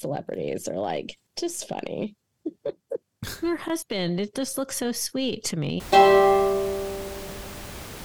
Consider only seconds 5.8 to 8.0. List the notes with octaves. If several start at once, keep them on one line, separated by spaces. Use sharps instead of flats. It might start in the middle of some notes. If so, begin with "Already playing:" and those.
G3 G4 E5 C6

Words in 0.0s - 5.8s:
celebrities. Or like, just funny. Her husband, it just looks so sweet to me.